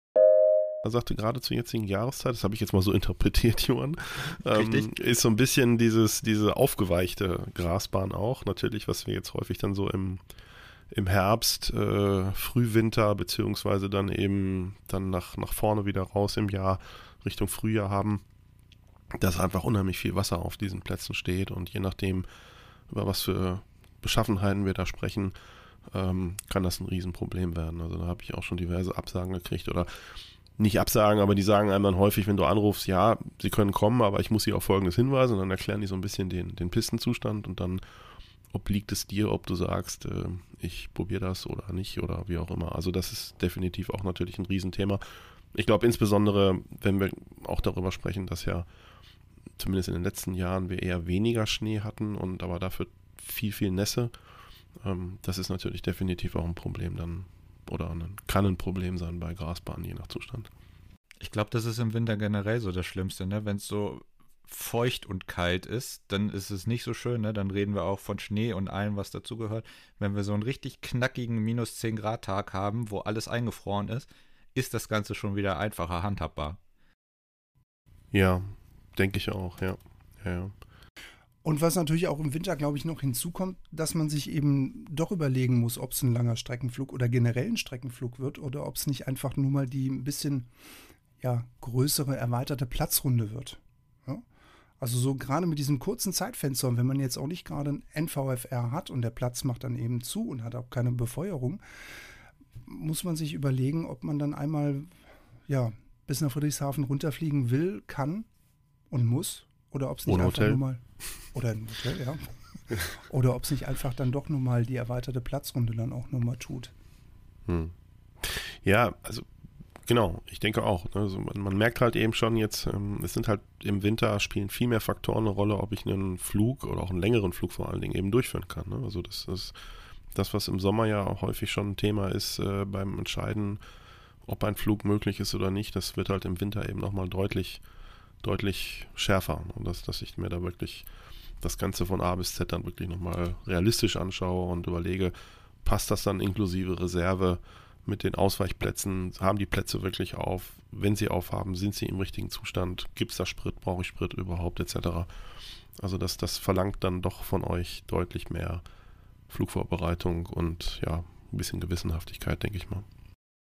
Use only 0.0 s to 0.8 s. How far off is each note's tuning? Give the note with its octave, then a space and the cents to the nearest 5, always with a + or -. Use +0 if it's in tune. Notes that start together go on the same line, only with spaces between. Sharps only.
C5 +0 D#5 -10